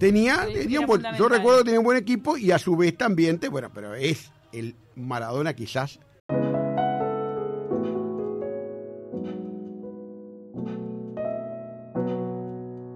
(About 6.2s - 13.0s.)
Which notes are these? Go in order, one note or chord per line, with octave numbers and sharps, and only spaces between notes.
C#3 E3 G#3 B3 D#5
E5
F#5
A4
G#4
A2 E3 B3 F#4
F#4
G#4
C#5
G#2 F#3 B3
B4
B2 F#3 A3
D#5
E5
B2 F#3 B3